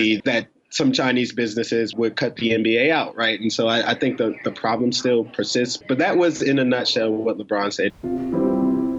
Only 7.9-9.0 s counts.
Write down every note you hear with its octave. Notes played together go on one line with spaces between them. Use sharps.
C3 F4
G3 C4 E4 G4
C3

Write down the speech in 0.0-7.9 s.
be that some Chinese businesses would cut the NBA out, right? And so I, I, think the, the problem still persists. But that was in a nutshell what LeBron said.